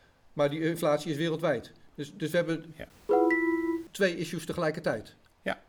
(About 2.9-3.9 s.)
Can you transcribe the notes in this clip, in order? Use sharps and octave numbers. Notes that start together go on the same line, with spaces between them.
E4 F4 G#4 B4 F#5 B5
B6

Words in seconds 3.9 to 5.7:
twee issues tegelijkertijd. Ja.